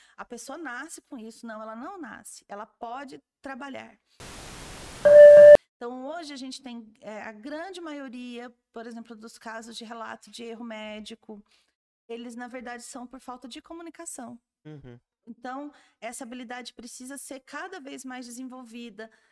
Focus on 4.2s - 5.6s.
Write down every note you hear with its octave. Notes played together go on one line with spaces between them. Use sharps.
D5
D5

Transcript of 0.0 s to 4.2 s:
a pessoa nasce com isso. Não, ela não nasce, ela pode trabalhar.